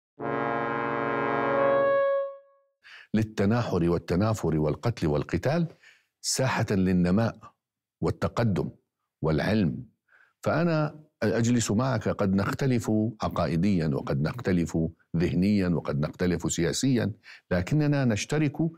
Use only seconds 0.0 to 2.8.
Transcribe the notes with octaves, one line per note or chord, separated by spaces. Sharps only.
D2 A#2 C#3
C#5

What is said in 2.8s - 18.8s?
للتناحر والتنافر والقتل والقتال ساحة للنماء والتقدم والعلم. فأنا اجلس معك. قد نختلف عقائديا وقد نختلف ذهنيا وقد نختلف سياسيا لكننا نشترك